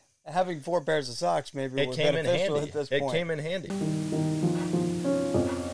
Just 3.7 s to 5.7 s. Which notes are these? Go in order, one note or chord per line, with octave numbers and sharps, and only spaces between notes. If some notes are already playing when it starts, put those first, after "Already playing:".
Already playing: G3
D#3
D#3
F3
F3
C#4
F2